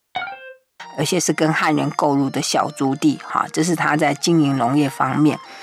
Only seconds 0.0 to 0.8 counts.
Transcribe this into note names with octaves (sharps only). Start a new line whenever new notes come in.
F#5
F6
G5
C5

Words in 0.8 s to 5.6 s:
有些是跟汉人购入的小租地。哈，这是他在经营农业方面。